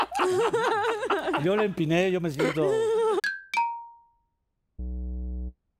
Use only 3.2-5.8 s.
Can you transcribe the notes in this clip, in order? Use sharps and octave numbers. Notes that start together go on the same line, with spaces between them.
G6 G#6
A#5 D7
B1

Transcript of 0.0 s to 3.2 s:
Yo le empiné, yo me siento.